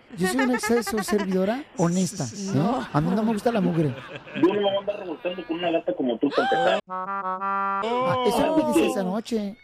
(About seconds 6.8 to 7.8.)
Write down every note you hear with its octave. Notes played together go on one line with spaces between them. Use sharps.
F#3
G3
F#3
G3